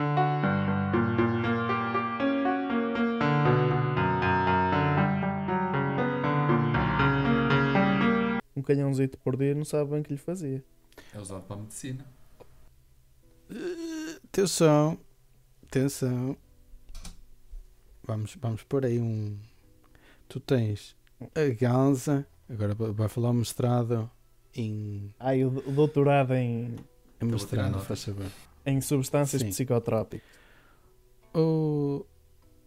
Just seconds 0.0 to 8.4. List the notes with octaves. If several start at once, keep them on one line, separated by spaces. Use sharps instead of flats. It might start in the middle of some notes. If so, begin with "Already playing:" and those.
Already playing: D3
F#4
G2
G2
A#2
A#2
A#3
G4
G4
C#4
F#4
A#3
A#3
D3
B2
B2
F#2
F#2
F#2
D3
G3
G3
F#3
C#3
B3
D3
A#2
B1
C#3
A#3
C#3
G3
A#3